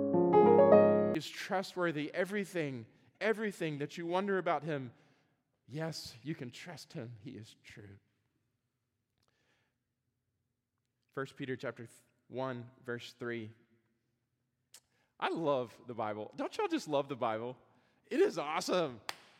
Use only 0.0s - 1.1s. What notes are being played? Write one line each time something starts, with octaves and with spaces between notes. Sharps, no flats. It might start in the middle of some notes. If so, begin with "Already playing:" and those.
Already playing: G#2 C#4
F3
G#4
G#2 A#4
C#5
G#2 D#5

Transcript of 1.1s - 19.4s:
is trustworthy. Everything, everything that you wonder about him, Yes, you can trust him. He is true. 1 Peter chapter 1 verse 3. I love the Bible. Don't y'all just love the Bible? It is awesome.